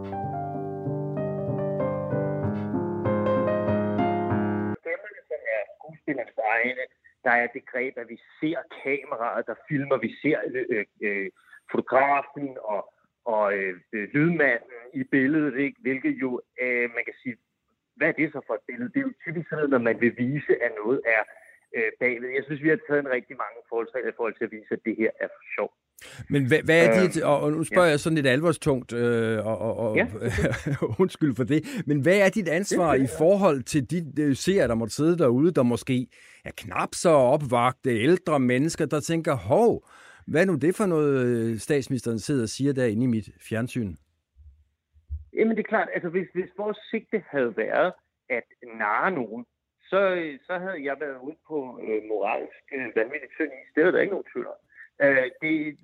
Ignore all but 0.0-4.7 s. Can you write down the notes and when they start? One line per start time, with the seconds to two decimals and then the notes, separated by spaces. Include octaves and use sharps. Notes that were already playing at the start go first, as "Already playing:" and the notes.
Already playing: G2
0.12 G5
0.23 D3 G3
0.33 F5
0.54 G2
0.85 D3 G3
1.17 G2 D#5
1.38 D5
1.48 D3 G3
1.58 D5
1.80 G2 C5
2.10 D3 G3 B4
2.43 G#2
2.74 F3
3.05 G#2 C5
3.26 C5
3.37 F3
3.47 D#5
3.67 G#2 D#5
3.98 F3 F5
4.30 G#2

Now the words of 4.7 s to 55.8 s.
stemmerne, som er skuespillernes egne, der er det greb, at vi ser kameraet, der filmer, vi ser øh, øh, fotografen og, og øh, lydmanden i billedet, ikke? hvilket jo, øh, man kan sige, hvad er det så for et billede? Det er jo typisk sådan, når man vil vise, at noget er øh, bagved. Jeg synes, vi har taget en rigtig mange forholdsregler i forhold til at vise, at det her er for sjovt. Men hvad, hvad er dit, og nu spørger ja. jeg sådan lidt alvorstungt, øh, og, og, og ja. undskyld for det, men hvad er dit ansvar ja, ja, ja. i forhold til de øh, seere, der måtte sidde derude, der måske er knap så opvagte ældre mennesker, der tænker, hov, hvad er nu det for noget, øh, statsministeren sidder og siger derinde i mit fjernsyn? Jamen det er klart, altså hvis, hvis vores sigte havde været at narre nogen, så, så havde jeg været ude på øh, moralsk øh, vanvittigt tynd is. Det er der ikke nogen tvivl om. Øh, det,